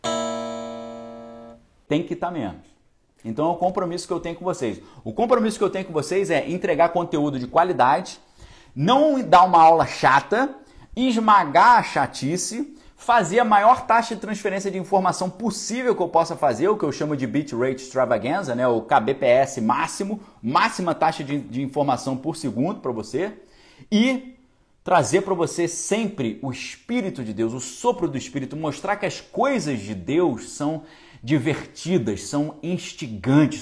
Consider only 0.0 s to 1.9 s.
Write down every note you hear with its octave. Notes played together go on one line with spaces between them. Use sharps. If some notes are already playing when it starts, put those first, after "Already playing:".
A#2 E4